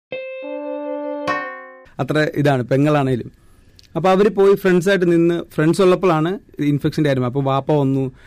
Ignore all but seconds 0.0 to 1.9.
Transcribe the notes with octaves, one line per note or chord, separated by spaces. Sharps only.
C5
D4
C4 F#4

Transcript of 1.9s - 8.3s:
അത്ര ഇതാണ് പെങ്ങളാണേലും. അപ്പൊ അവർ പോയി ഫ്രണ്ട്സായിട്ട് നിന്ന് ഫ്രണ്ട്സ് ഉള്ളപ്പോഴാണ് ഇൻഫെക്ഷന്റെ കാര്യം അപ്പൊ വാപ്പ വന്നു